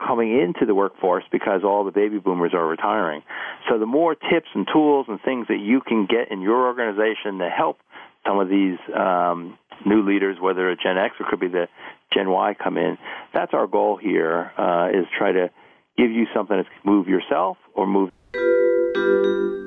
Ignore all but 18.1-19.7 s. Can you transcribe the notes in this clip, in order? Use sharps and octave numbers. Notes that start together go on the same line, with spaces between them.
B3 F4 G4 B4
G3 B3 D4 F4 G4 B4
G4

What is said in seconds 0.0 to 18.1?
coming into the workforce because all the baby boomers are retiring. So the more tips and tools and things that you can get in your organization to help some of these um, new leaders, whether a Gen X or could be the Gen Y, come in. That's our goal here: uh, is try to give you something to move yourself or move